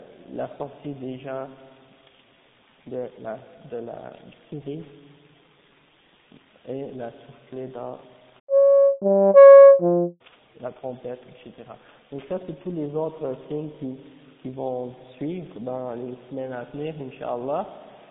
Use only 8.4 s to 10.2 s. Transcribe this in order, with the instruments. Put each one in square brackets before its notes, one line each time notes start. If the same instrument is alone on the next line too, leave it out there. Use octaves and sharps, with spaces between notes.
[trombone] C#5
G3
C#5
F3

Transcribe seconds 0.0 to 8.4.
la sortie des gens de la, de la Syrie et la souffler dans